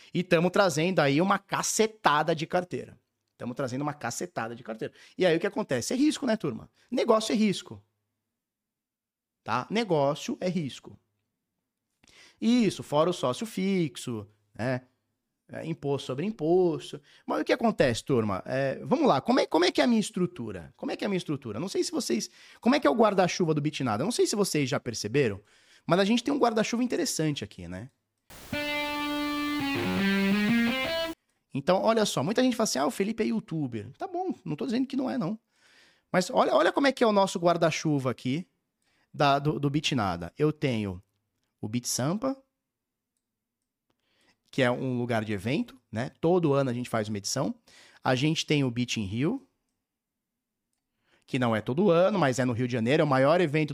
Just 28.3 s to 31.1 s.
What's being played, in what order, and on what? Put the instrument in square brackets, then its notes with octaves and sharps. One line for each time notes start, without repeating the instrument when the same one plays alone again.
[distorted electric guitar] D4
C#4
F3
F#3
G3
G#3
A#3
C4
E4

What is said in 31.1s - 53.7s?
Então, olha só, muita gente fala assim: ah, o Felipe é youtuber. Tá bom, não tô dizendo que não é, não. Mas olha, olha como é que é o nosso guarda-chuva aqui da, do, do Bitnada. Eu tenho o BitSampa, que é um lugar de evento, né? Todo ano a gente faz uma edição. A gente tem o Beach in Rio, que não é todo ano, mas é no Rio de Janeiro, é o maior evento